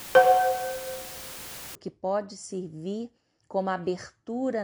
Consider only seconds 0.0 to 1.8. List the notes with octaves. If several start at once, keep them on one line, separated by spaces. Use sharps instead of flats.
C5 F#5